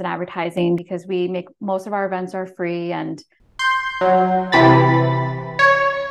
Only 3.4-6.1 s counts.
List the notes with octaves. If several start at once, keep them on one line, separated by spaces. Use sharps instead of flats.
C6 G6
F#3
C3 E3 B5 A6
C#5